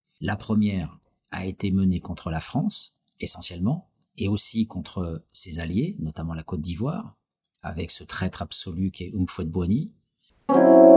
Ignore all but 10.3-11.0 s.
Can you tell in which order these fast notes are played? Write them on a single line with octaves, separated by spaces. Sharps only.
C#4 C4 F#3 E4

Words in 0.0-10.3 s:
La première a été menée contre la France, essentiellement, et aussi contre ses alliés, notamment la Côte d'Ivoire, avec ce traître absolu qui est Umfouet Boigny.